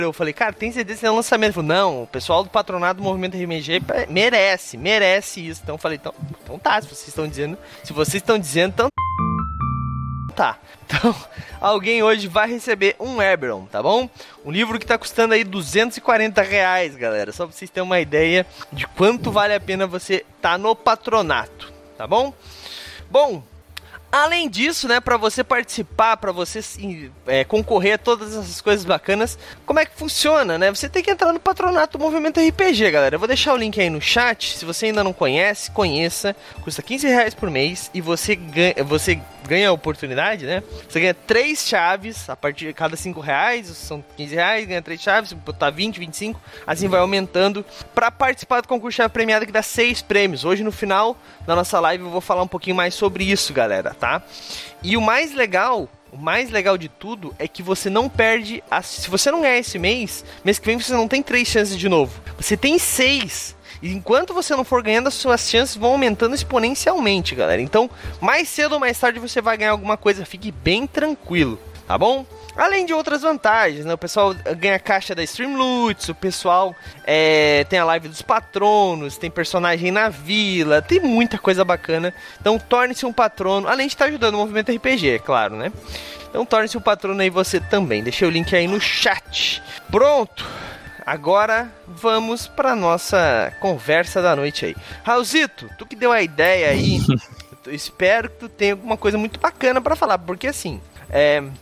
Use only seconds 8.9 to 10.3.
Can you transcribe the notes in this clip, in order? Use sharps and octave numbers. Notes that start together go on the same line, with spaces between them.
F2 C6
E3 A3 D6
D2 E6
C3 G3 A#3 D6